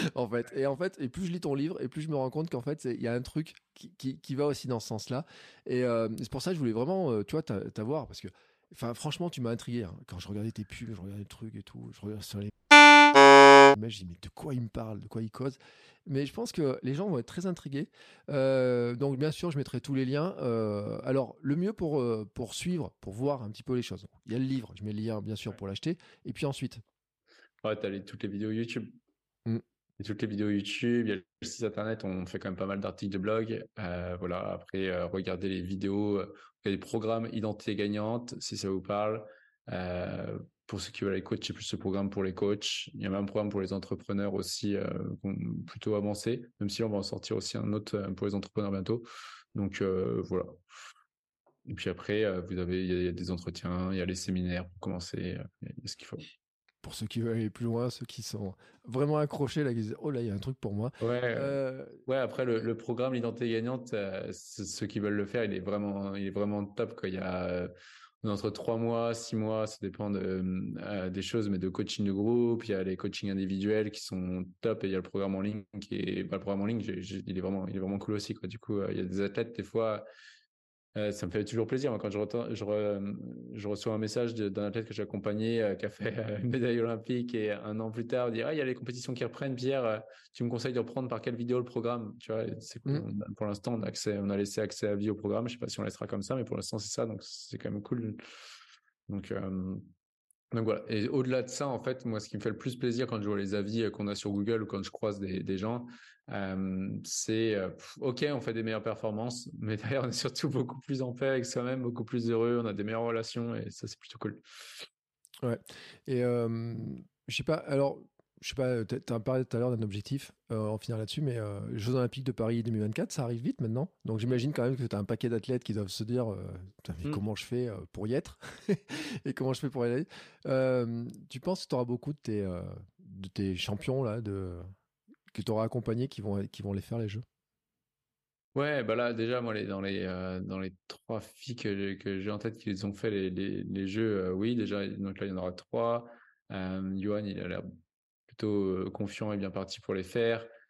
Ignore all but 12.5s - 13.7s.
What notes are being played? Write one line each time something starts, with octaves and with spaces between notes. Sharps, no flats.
D4
C#3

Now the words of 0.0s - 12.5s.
En fait, et en fait, et plus je lis ton livre, et plus je me rends compte qu'en fait, il y a un truc qui, qui, qui, va aussi dans ce sens-là. Et euh, c'est pour ça que je voulais vraiment, euh, tu vois, t'avoir parce que, enfin, franchement, tu m'as intrigué. Hein. Quand je regardais tes pubs, je regardais le truc et tout, je regardais sur les